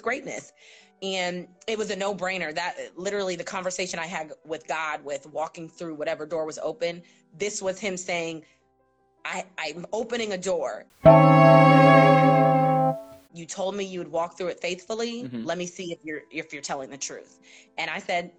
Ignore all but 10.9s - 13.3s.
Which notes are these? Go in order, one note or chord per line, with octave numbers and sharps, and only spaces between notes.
D#3 C4 C#4 G#4 C#5 E5 A5